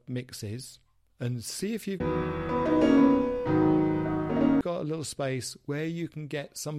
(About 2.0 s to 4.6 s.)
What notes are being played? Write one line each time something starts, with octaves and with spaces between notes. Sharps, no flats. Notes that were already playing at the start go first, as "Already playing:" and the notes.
Already playing: E2 D#3 F#3 B3
B3
B3 D#4
A#3 C#4
B3
G#2 D#3 F#3
D#4 F#4
A#3 C#4
D#4
A#3 C#4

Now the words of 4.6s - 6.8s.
got a little space where you can get some